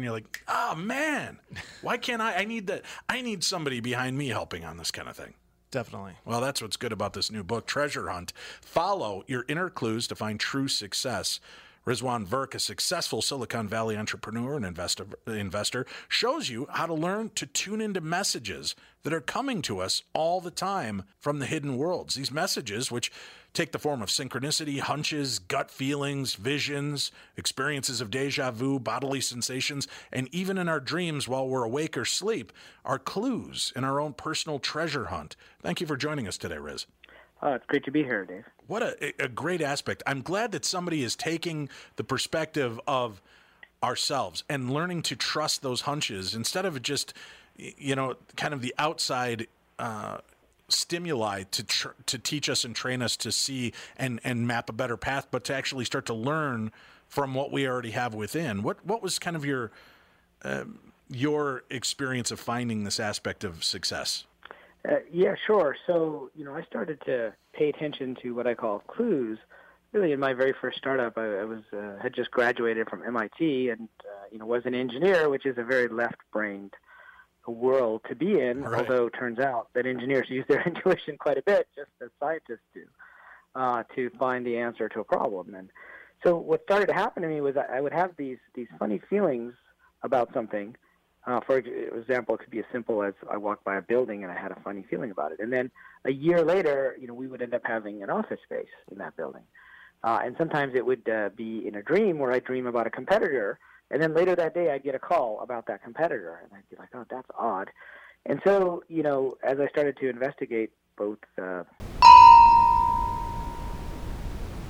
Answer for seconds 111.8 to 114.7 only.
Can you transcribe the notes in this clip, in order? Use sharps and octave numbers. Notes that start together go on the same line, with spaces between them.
A#5 B5